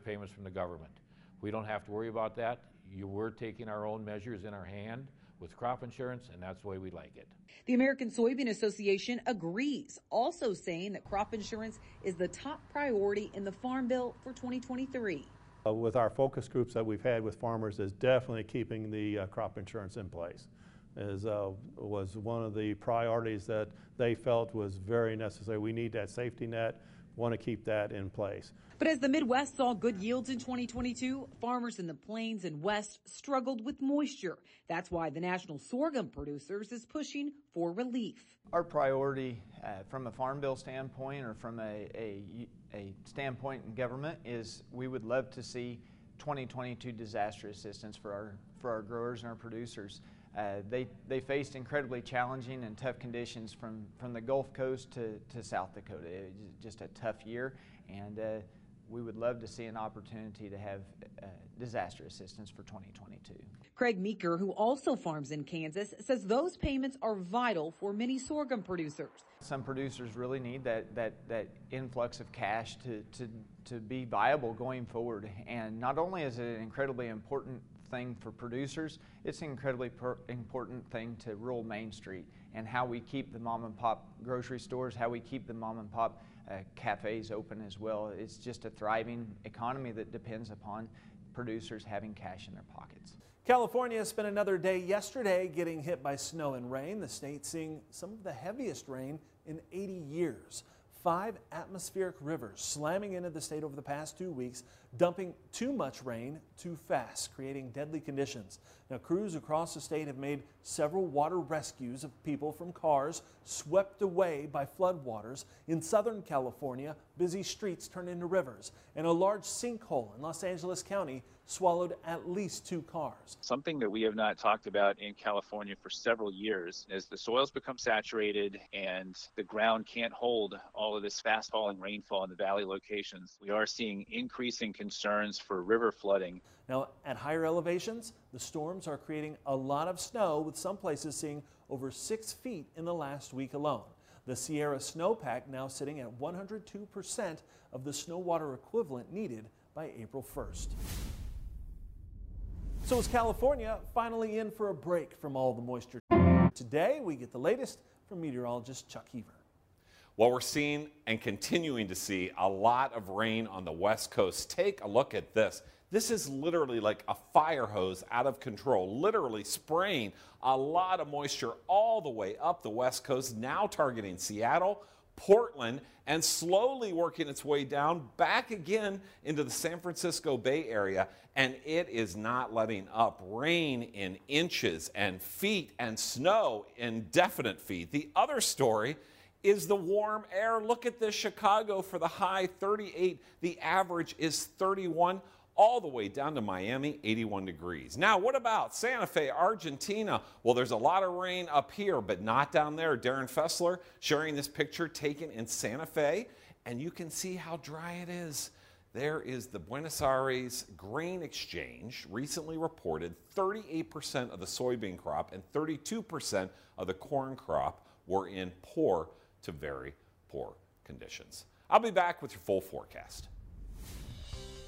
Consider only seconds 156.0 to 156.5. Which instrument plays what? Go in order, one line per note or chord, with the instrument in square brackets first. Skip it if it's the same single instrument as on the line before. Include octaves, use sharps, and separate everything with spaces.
[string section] F2 C3 G3 F4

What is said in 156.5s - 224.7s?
Today, we get the latest from meteorologist Chuck Heaver. Well, we're seeing and continuing to see a lot of rain on the west coast. Take a look at this. This is literally like a fire hose out of control, literally spraying a lot of moisture all the way up the west coast, now targeting Seattle, Portland, and slowly working its way down back again into the San Francisco Bay Area. And it is not letting up. Rain in inches and feet, and snow in definite feet. The other story is the warm air. Look at this Chicago for the high 38, the average is 31 all the way down to Miami, 81 degrees. Now, what about Santa Fe, Argentina? Well, there's a lot of rain up here, but not down there. Darren Fessler sharing this picture taken in Santa Fe, and you can see how dry it is. There is the Buenos Aires Grain Exchange recently reported 38% of the soybean crop and 32% of the corn crop were in poor to very poor conditions. I'll be back with your full forecast.